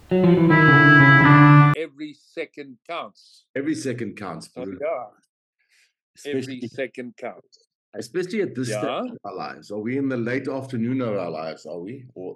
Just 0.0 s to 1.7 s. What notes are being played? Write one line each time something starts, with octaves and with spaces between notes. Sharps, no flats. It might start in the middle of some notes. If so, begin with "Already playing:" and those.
F#3
F3
E3
D#3 E4
C#3
D3
C#3
D#3
D3 D4